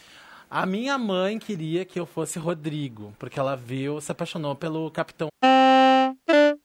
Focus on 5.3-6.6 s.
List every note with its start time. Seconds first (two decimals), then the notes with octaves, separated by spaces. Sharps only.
5.43 C4
6.29 E4
6.33 D4